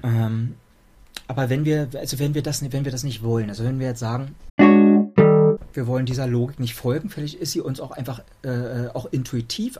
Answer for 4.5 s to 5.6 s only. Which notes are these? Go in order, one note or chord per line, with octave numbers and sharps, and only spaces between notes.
G#3 D4 F#4 C#5
D#3 G3 A4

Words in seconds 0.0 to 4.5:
Ähm, aber wenn wir, also wenn wir das, wenn wir das nicht wollen, also wenn wir jetzt sagen,